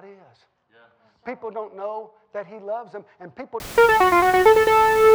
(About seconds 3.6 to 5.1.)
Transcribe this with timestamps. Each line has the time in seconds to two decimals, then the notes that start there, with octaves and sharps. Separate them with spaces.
3.78 A#4
3.89 A4
4.00 F#4
4.12 F4
4.22 F#4
4.34 F#4
4.46 A4
4.56 A4
4.67 A4